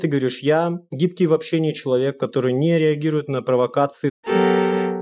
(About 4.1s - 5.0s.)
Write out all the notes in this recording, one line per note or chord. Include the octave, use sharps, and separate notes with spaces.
F#3 B3 G4 A4 A#4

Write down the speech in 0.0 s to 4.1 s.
ты говоришь, я гибкий в общении человек, который не реагирует на провокации,